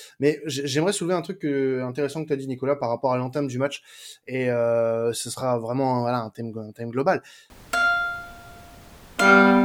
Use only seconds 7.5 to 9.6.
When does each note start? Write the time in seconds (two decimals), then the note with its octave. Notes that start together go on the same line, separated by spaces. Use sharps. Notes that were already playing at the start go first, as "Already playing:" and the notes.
7.73 F5
9.19 G3 B3 F5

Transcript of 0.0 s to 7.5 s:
Mais j'aimerais soulever un truc intéressant que tu as dit Nicolas par rapport à l'entame du match, et euh, ce sera vraiment voilà un thème un thème global.